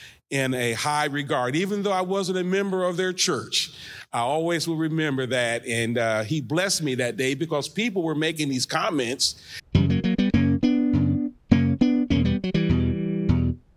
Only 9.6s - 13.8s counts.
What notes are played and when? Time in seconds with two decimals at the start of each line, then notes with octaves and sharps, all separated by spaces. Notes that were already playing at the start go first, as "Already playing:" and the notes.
9.75 F#2 C#3 E3 G3
9.90 F#3 A#3
10.04 F#3 A#3
10.18 G3 B3
10.34 F#2 C#3 A#3 C#4
10.63 B3 D4
10.93 F#2 C#3
11.51 F#2 C#3 A#3 C#4
11.81 B3 D4
12.10 E2 B2 A#3 C#4
12.25 G3 B3
12.44 F#3
12.54 E3 G3
12.69 E2 B2
13.29 E2 B2